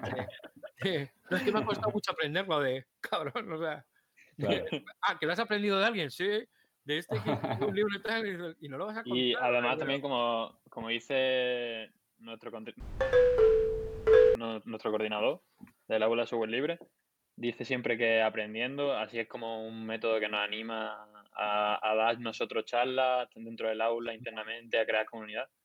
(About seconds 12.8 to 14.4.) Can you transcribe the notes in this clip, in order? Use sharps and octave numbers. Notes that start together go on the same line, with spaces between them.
C5
B4
A4
A4
B4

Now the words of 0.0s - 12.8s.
no es que me ha costado mucho aprenderlo de cabrón, o sea. ah, que lo has aprendido de alguien, sí. De este que un libro y tal, y no lo vas a contar. Y además, también, como, como dice nuestro,